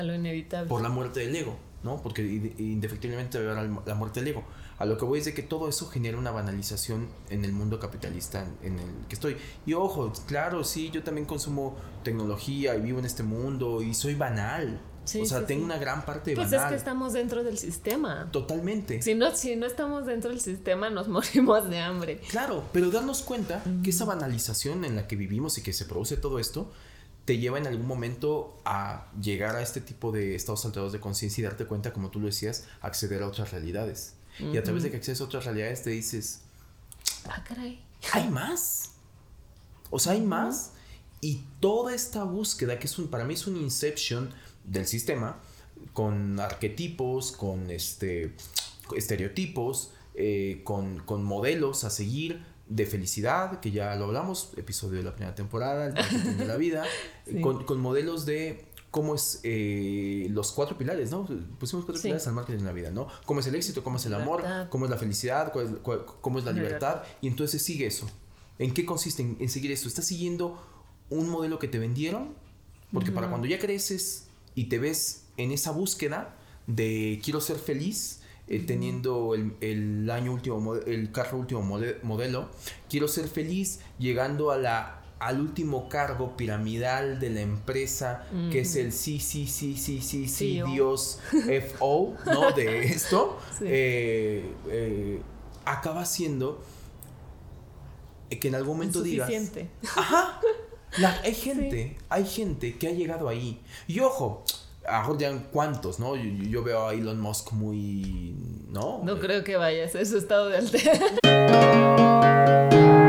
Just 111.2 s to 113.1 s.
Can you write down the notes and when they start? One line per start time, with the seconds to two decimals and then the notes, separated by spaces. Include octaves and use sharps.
111.24 C#3 D#5
111.48 A#3 A#4
111.61 C#5
111.72 A#3
111.98 A#3
112.22 C#3
112.46 C#3
112.71 D#3 G#4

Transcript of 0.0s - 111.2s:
A lo inevitable. Por la muerte del ego, ¿no? Porque indefectiblemente va a haber la muerte del ego. A lo que voy es de que todo eso genera una banalización en el mundo capitalista en el que estoy. Y ojo, claro, sí, yo también consumo tecnología y vivo en este mundo y soy banal o sea, tengo una gran parte de Pues es que estamos dentro del sistema. Totalmente. Si no, si no estamos dentro del sistema, nos morimos de hambre. Claro, pero darnos cuenta que esa banalización en la que vivimos y que se produce todo esto, te lleva en algún momento a llegar a este tipo de estados alterados de conciencia y darte cuenta, como tú lo decías, acceder a otras realidades. Y a través de que accedes a otras realidades te dices, ah, caray. Hay más. O sea, hay más. Y toda esta búsqueda, que es un, para mí es un inception del sistema, con arquetipos, con este, estereotipos, eh, con, con, modelos a seguir de felicidad, que ya lo hablamos, episodio de la primera temporada, el marketing de la vida, con, con, modelos de cómo es eh, los cuatro pilares, ¿no? Pusimos cuatro pilares al marketing de la vida, ¿no? Cómo es el éxito, cómo es el amor, cómo es la felicidad, cómo es la libertad, y entonces sigue eso. ¿En qué consiste en, seguir eso? ¿Estás siguiendo un modelo que te vendieron? Porque para cuando ya creces y te ves en esa búsqueda de quiero ser feliz, eh, teniendo el, año último, el carro último modelo, quiero ser feliz llegando a la al último cargo piramidal de la empresa, que es el sí, sí, sí, sí, sí, sí, Dios FO, ¿no? De esto, eh, eh, acaba siendo que en algún momento digas. Ajá hay gente, hay gente que ha llegado ahí. Y ojo, ahora ya cuántos, ¿no? Yo, veo a Elon Musk muy, ¿no? No creo que vaya a ser su estado de altera.